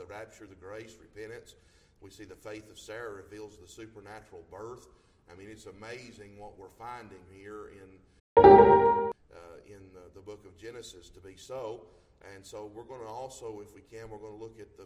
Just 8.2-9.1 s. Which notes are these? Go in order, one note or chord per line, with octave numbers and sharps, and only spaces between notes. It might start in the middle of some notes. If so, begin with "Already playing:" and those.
A#4
G4
G5
A#4